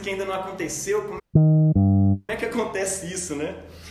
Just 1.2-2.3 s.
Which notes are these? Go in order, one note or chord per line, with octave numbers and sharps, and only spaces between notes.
D#3
G2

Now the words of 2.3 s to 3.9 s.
é que acontece isso, né?